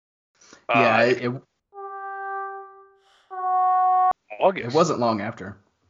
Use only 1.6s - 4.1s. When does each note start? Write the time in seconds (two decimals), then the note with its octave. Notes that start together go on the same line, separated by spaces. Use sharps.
1.75 G4
3.32 F#4